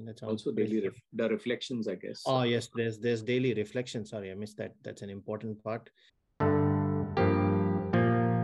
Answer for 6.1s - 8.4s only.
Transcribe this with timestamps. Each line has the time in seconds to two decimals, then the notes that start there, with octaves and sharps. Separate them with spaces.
6.40 G2 D3 A3
7.17 G2 F3 A#3 G4
7.93 A#2 F3 A#3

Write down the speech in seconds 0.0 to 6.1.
also daily ref the reflections, I guess. Oh yes, there's there's daily reflection. Sorry, I missed that. That's an important part.